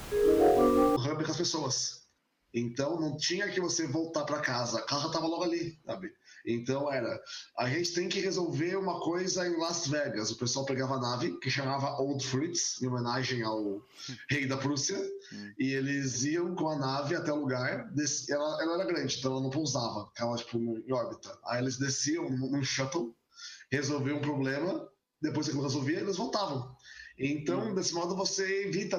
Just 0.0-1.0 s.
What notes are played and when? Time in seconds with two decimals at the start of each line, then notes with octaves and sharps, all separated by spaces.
0.12 G#4 A#4
0.24 D4 E4 A4 D#5
0.37 F#4 G#4 A#4 C#5 F5 F#5
0.56 B3 D4 F#4 A#4 C5 D6
0.75 D4 A#4 C5 G5 D6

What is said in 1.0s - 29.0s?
hub com as pessoas. Então não tinha que você voltar para casa, a casa tava logo ali, sabe? Então era, a gente tem que resolver uma coisa em Las Vegas. O pessoal pegava a nave, que chamava Old Fritz, em homenagem ao rei da Prússia, e eles iam com a nave até o lugar. Des... Ela, ela era grande, então ela não pousava, ficava tipo em órbita. Aí eles desciam num num shuttle, resolviam um problema, depois que resolvia, eles voltavam. Então, desse modo, você evita